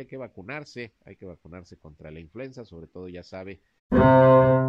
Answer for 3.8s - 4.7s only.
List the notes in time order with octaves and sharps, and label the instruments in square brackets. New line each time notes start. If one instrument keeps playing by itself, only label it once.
[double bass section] C3